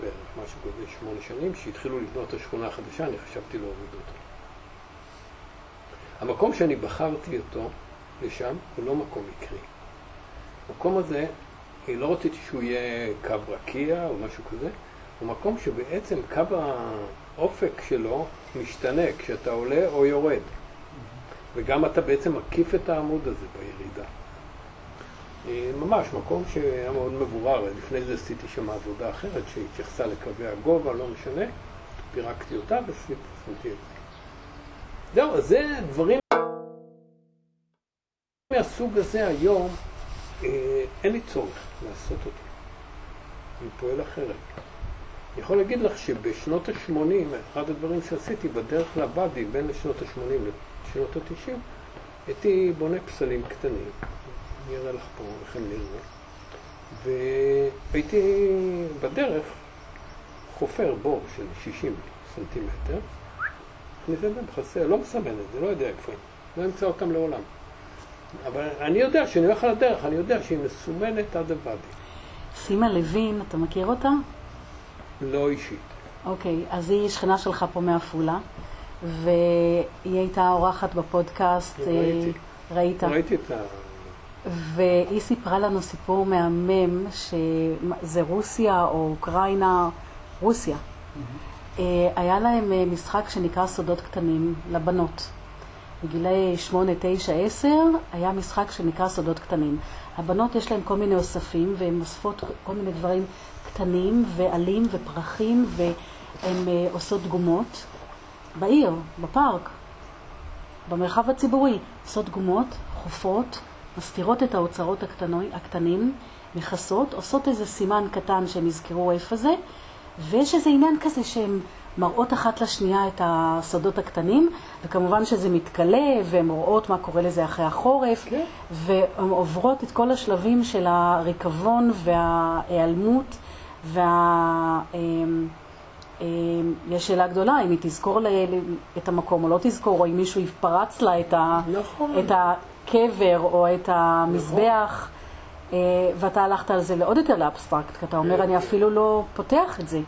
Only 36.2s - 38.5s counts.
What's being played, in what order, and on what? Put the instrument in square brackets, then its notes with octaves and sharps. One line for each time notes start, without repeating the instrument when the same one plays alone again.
[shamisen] E3 A#3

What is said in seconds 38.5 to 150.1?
מהסוג הזה היום, אה, אין לי צורך לעשות אותו. אני פועל אחרת. אני יכול להגיד לך שבשנות ה-80, אחד הדברים שעשיתי בדרך לבאדי, בין לשנות ה-80 לשנות ה-90, הייתי בונה פסלים קטנים. אני אראה לך פה איך הם נראים. והייתי בדרך חופר בור של 60 סנטימטר, את זה מכסה, לא מסמן את זה, לא יודע איפה הם, לא אמצא אותם לעולם. אבל אני יודע שאני הולך על הדרך, אני יודע שהיא מסומנת עד הוואדי. סימה לוין, אתה מכיר אותה? לא אישית. אוקיי, אז היא שכנה שלך פה מעפולה, והיא הייתה אורחת בפודקאסט. ראיתי. אה, ראית? ראיתי את ה... והיא סיפרה לנו סיפור מהמם, שזה רוסיה או אוקראינה, רוסיה. Mm-hmm. היה להם אה, משחק שנקרא סודות קטנים לבנות. בגילאי 8, 9, 10 היה משחק שנקרא סודות קטנים. הבנות יש להן כל מיני אוספים והן אוספות כל מיני דברים קטנים ועלים ופרחים והן אה, עושות דגומות בעיר, בפארק, במרחב הציבורי. עושות דגומות, חופרות, מסתירות את האוצרות הקטנוי, הקטנים, מכסות, עושות איזה סימן קטן שהם יזכרו איפה זה, ויש איזה עניין כזה שהן מראות אחת לשנייה את הסודות הקטנים, וכמובן שזה מתכלה, והן רואות מה קורה לזה אחרי החורף, כן. והן עוברות את כל השלבים של הריקבון וההיעלמות, וה... אמ, אמ, יש שאלה גדולה, אם היא תזכור את המקום או לא תזכור, או אם מישהו יפרק לה את, ה, נכון. את הקבר או את המזבח, אה, ואתה הלכת על זה לעוד יותר לאבסטרקט, כי אתה אומר. אני אפילו לא פותח את זה.